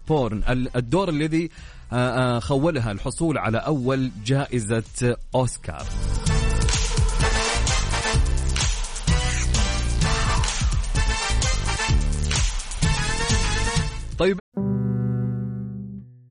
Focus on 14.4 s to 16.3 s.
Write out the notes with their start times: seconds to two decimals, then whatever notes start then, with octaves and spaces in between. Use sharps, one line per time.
14.57 D2 B2 G3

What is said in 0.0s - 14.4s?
Born. الدور الذي آه، آه، خولها الحصول على أول جائزة أوسكار. طيب